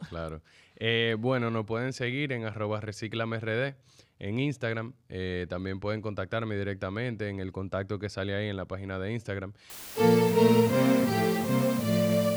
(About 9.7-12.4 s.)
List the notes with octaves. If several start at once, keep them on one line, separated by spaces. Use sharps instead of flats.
A#2 F3 A#3 A4
A#2 A3 A#4
C3 G3 A#3 C5
A2 F3 A3 G4
C3 G3 A#3 C5
A2 F3 A3 D5